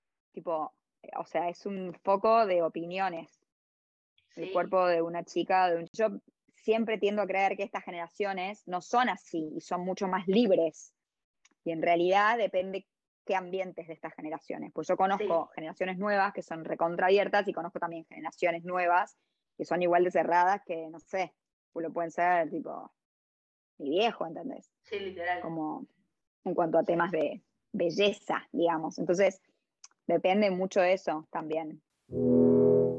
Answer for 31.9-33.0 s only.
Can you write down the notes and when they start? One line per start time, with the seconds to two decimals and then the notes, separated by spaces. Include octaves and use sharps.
32.12 E2 B2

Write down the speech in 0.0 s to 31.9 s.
tipo, o sea, es un foco de opiniones. El cuerpo de una chica, de un... Yo siempre tiendo a creer que estas generaciones no son así y son mucho más libres. Y en realidad depende qué ambientes de estas generaciones. Pues yo conozco generaciones nuevas que son recontraabiertas y conozco también generaciones nuevas que son igual de cerradas que, no sé, pues lo pueden ser tipo mi viejo, ¿entendés? Sí, literal. Como en cuanto a temas de belleza, digamos. Entonces, depende mucho de eso también.